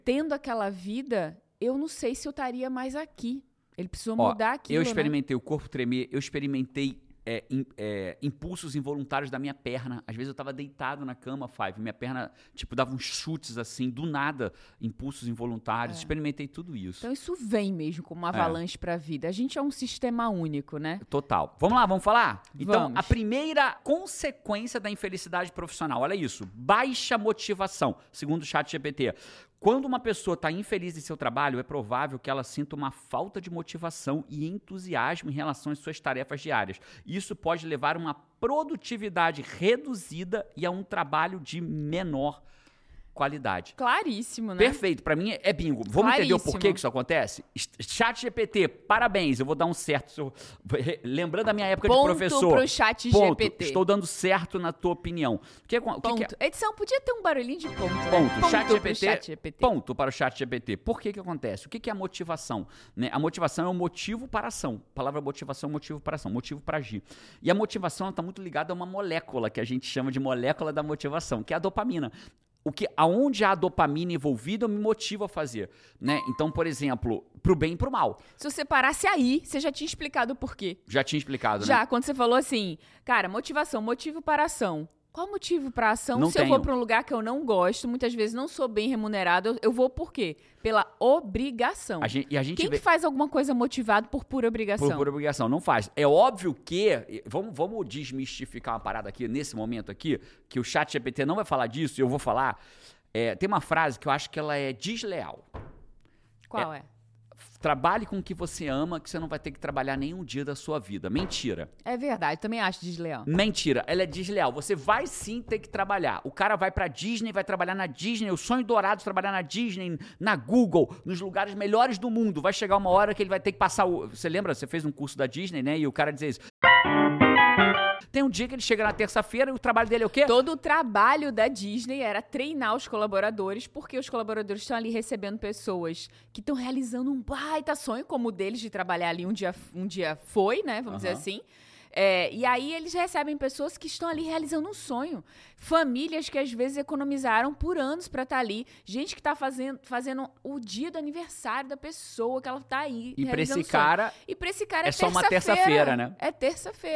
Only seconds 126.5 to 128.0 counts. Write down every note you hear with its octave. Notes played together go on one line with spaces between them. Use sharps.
C5 F5 A#5 B5
D3 G#3 D4 F#4
C4 D#4 G4 A#4 C5
B3 G#5 B5
G3 F#4 G#4 F5
D5 G5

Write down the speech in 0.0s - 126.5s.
tendo aquela vida, eu não sei se eu estaria mais aqui. Ele precisou Ó, mudar aquilo, eu né? experimentei o corpo tremer, eu experimentei é, é, impulsos involuntários da minha perna. Às vezes eu tava deitado na cama, Five, minha perna, tipo, dava uns chutes assim, do nada, impulsos involuntários. Experimentei tudo isso. Então isso vem mesmo como uma avalanche pra vida. A gente é um sistema único, né? Total. Vamos lá, vamos falar? Então, Vamos. a primeira consequência da infelicidade profissional, olha isso, baixa motivação, segundo o chat GPT. Quando uma pessoa está infeliz em seu trabalho, é provável que ela sinta uma falta de motivação e entusiasmo em relação às suas tarefas diárias. Isso pode levar a uma produtividade reduzida e a um trabalho de menor qualidade. Claríssimo, né? Perfeito, pra mim é bingo. Vamos entender o Claríssimo. porquê que isso acontece? Chat GPT, parabéns, eu vou dar um certo. Lembrando da minha época Ponto de professor. pro chat ponto, GPT. Estou dando certo na tua opinião. O que, é- o que Ponto. que é? Edição podia ter um barulhinho de ponto, né? Ponto. Chat GPT, chat GPT. Ponto para o chat GPT. Por que que acontece? O que que é a motivação? Né? A motivação é o motivo para a ação. A palavra motivação é motivo para a ação, motivo para agir. E a motivação está muito ligada a uma molécula que a gente chama de molécula da motivação, que é a dopamina. O que, aonde há dopamina envolvida, me motiva a fazer, né? Então, por exemplo, pro bem e pro mal. Se você parasse aí, você já tinha explicado o porquê. Já tinha explicado, né? Já, quando você falou assim, cara, motivação, motivo para ação. Qual o motivo para ação? Não Se eu tenho. vou para um lugar que eu não gosto, muitas vezes não sou bem remunerado, eu, eu vou por quê? Pela obrigação. A gente, e a gente Quem vê- que faz alguma coisa motivado por pura obrigação? Por, por obrigação, não faz. É óbvio que. Vamos, vamos desmistificar uma parada aqui, nesse momento aqui, que o chat GPT não vai falar disso, e eu vou falar. É, tem uma frase que eu acho que ela é desleal. Qual é? Trabalhe com o que você ama, que você não vai ter que trabalhar nenhum dia da sua vida. Mentira. É verdade, também acho desleal. Mentira, ela é desleal. Você vai sim ter que trabalhar. O cara vai pra Disney, vai trabalhar na Disney, o sonho dourado de trabalhar na Disney, na Google, nos lugares melhores do mundo. Vai chegar uma hora que ele vai ter que passar o. Você lembra? Você fez um curso da Disney, né? E o cara dizia isso.